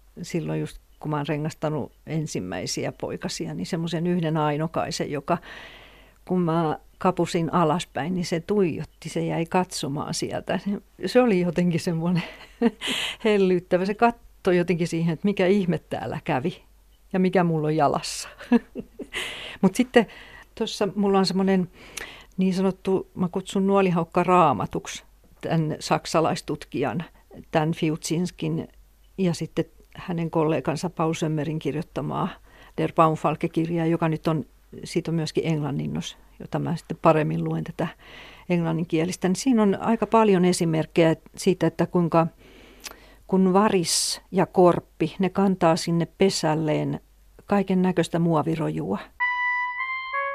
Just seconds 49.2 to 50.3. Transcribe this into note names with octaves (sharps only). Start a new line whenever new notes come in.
B5
C6
C#5